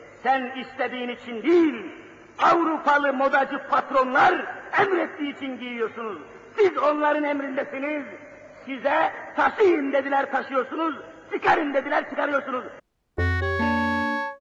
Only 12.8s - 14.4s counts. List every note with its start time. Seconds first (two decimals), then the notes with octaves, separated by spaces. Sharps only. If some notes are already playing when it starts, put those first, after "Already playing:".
13.18 F2 F#4
13.42 G4 C#5
13.59 A#3 D4 A5